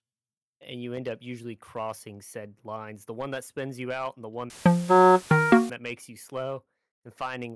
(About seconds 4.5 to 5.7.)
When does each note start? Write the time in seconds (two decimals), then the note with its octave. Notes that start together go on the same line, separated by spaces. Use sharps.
4.66 F3
4.89 F#3
5.31 D#3 A#4
5.52 A#3 F#4